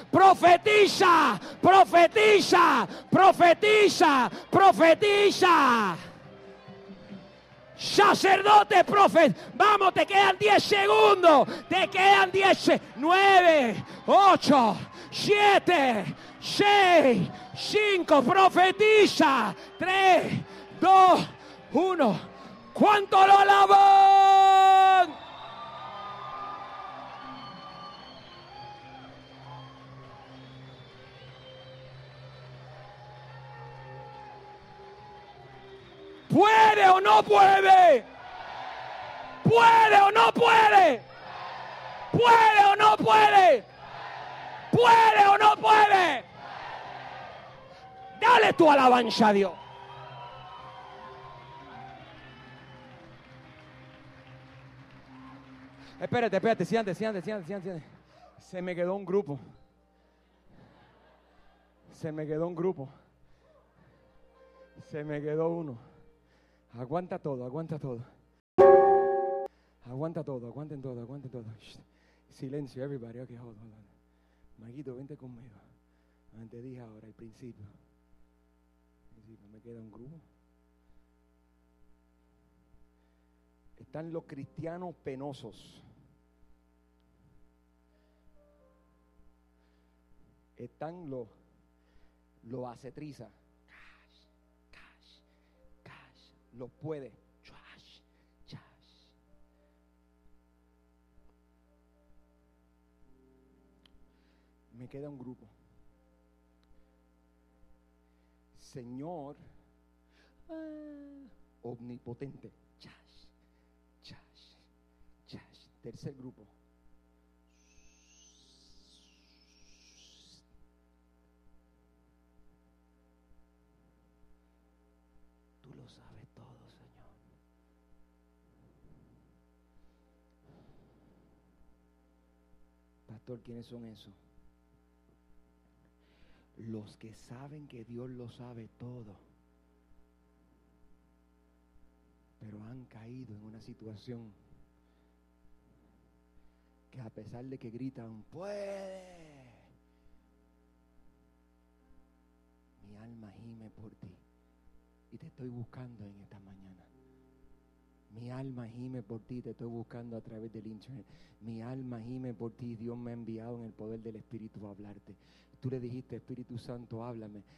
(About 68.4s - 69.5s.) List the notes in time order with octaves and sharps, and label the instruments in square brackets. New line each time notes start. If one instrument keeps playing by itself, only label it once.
[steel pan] F#4 G4 C#5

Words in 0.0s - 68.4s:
Profetiza, profetiza, profetiza, profetiza. Sacerdote, profet. Vamos, te quedan 10 segundos. Te quedan 10, 9, 8, 7, 6, 5. Profetiza. 3, 2, 1. ¿Cuánto lo alaban? ¿Puede o no puede? ¿Puede o no puede? ¿Puede o no puede? ¿Puede o no puede? Dale tu alabanza a Dios. Espérate, espérate, siéntate, siéntate, siéntate, siéntate. Se me quedó un grupo. Se me quedó un grupo. Se me quedó uno. Aguanta todo, aguanta todo.